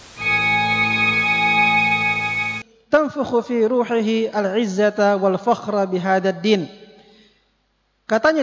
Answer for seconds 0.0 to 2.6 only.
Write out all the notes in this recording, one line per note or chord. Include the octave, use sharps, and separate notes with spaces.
A1 G#5 D#6 C#7